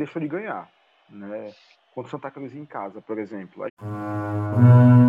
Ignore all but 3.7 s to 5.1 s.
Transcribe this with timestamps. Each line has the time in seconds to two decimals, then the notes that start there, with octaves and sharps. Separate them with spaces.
3.83 G#2
4.56 B2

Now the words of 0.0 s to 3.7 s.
deixou de ganhar, né? Contra o Santa Cruz em casa, por exemplo. A